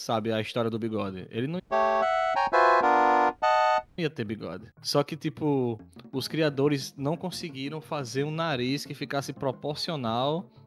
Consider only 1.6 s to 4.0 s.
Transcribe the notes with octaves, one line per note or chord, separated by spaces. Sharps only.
A3 G4 C#5
E5 F#5
C#5 G5 G#5 A#5
F4 F#4 B4 C5 E5 G#5
B3 D4 F4 A#4
D#5 F#5 A5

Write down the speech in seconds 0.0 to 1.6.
sabe a história do bigode. Ele não